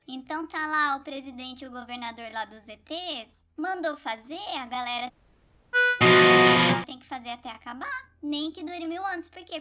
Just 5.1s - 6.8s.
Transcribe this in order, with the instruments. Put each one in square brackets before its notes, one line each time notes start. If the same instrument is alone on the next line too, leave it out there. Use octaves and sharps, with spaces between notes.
[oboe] B4
[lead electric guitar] B2 F3 [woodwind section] F#4 [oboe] D#5
[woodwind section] A#2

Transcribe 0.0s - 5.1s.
Então tá lá o presidente e o governador lá dos ETs, mandou fazer, a galera